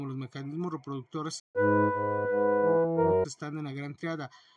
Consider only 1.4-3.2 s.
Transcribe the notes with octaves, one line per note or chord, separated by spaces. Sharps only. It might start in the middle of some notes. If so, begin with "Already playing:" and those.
G#2 B4
G#2
G#2
E3
F#2 A#4